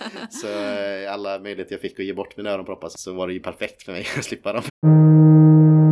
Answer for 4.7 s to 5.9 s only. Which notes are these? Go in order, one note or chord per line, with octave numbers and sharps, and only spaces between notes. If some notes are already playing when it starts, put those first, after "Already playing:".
D#3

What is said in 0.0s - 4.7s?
Så eh, alla möjligheter jag fick att ge bort mina öronproppar så var det ju perfekt för mig att slippa dem.